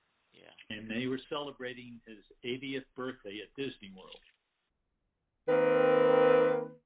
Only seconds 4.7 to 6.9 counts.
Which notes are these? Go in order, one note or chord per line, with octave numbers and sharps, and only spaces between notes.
D#3 A#3 C4 B4